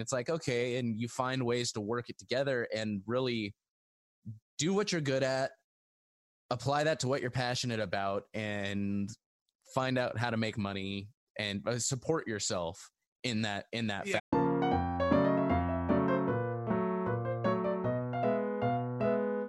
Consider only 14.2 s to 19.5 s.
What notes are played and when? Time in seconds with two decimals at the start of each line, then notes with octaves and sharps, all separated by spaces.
14.32 C#3 F3 A#3 A5
14.62 F#5
14.71 F2 G5
15.00 C#5
15.10 C#3 F#3 A3 D5
15.25 D#5
15.37 E5
15.50 F2 F5
15.69 E5
15.89 C#3 F#3 A3 D5
16.08 C5
16.28 A#2 B4
16.67 F#3 A3
17.06 A#2 B4
17.25 C5
17.44 F#3 A3 C#5
17.64 D5
17.84 B2 D#5
18.13 F5
18.23 G#3 B3 E5
18.62 B2 F5
19.00 G#3 B3 E5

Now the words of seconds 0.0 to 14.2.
it's like okay and you find ways to work it together and really do what you're good at apply that to what you're passionate about and find out how to make money and uh, support yourself in that in that yeah,